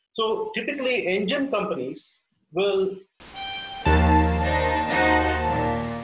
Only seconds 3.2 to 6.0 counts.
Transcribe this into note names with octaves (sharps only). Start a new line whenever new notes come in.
G5
D#2 F3 A#3 A5
D4 D#4 C5
D#4 F#4 C5
A#2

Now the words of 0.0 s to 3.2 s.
So typically engine companies will